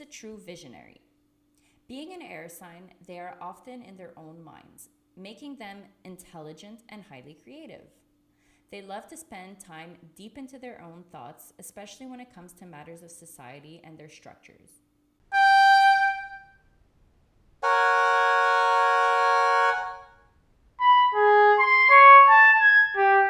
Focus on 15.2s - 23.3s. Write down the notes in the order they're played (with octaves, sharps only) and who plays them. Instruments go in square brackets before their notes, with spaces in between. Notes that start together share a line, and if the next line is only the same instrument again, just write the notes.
[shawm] G5
[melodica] A#4 C#5 F#5 G#5
[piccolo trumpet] B5
G#4
C6
C#5
A5
G#6
G4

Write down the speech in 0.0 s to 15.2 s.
a true visionary. Being an air sign, they are often in their own minds, making them intelligent and highly creative. They love to spend time deep into their own thoughts, especially when it comes to matters of society and their structures.